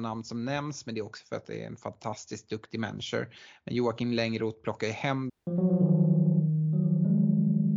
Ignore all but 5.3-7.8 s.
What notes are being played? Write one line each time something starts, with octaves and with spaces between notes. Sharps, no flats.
F3
F#3
F3
D#3
F#3
F3
G#3